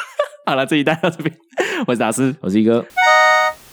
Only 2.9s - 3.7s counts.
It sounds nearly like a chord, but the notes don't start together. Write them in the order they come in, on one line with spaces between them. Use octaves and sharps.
F#5 A#5 D#5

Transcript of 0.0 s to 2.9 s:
好了，这一代到这边，我是大师，我是一哥。